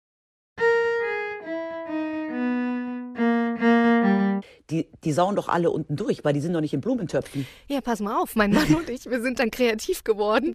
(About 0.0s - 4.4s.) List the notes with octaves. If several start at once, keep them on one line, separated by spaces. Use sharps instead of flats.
A#4
G#4
E4
D#4
B3
A#3
A#3
G3